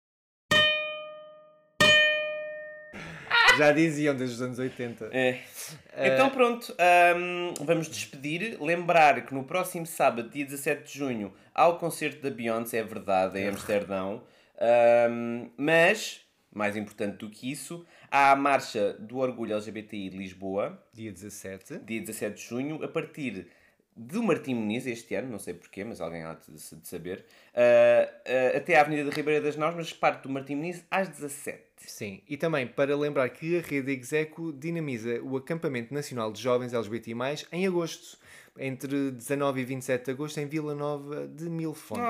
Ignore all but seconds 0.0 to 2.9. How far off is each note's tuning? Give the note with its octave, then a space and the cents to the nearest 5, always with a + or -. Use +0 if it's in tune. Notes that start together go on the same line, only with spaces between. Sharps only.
D#5 -30
D#5 -35